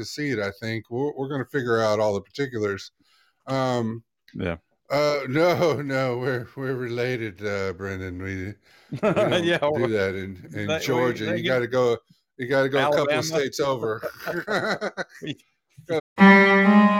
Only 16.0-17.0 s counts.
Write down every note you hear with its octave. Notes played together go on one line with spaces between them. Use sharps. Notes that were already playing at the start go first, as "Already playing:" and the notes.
G3
G#3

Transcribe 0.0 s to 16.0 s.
see it. I think we're, we're going to figure out all the particulars. Um, yeah uh, no, no, we're we're related, uh, Brendon. We, we don't yeah do that in, in They- we- Georgia. they you got to go. You got to go a couple of states over. go